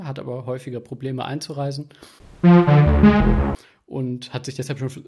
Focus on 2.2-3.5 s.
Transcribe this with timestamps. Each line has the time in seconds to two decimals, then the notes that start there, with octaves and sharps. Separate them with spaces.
2.43 F3
2.67 D3
2.86 D2
3.03 G#3
3.20 E1
3.38 C#2